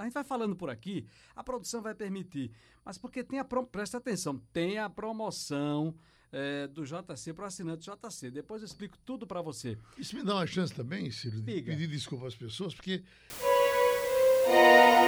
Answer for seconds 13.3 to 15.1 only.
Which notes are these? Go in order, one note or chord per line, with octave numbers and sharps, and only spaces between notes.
B4 C#5
C5
B3 F4 A#4 D#5 F#5 A#5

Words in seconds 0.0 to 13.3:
A gente vai falando por aqui, a produção vai permitir. Mas porque tem a presta atenção, tem a promoção eh, do JC para o assinante JC. Depois eu explico tudo para você. Isso me dá uma chance também, Ciro, de Diga. pedir desculpa às pessoas, porque